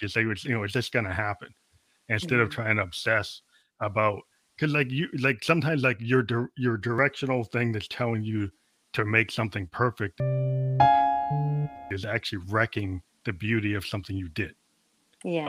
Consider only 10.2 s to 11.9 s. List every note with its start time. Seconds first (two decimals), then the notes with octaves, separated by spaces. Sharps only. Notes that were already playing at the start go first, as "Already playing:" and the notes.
Already playing: C3 D5
10.80 F5 G#5
11.30 D3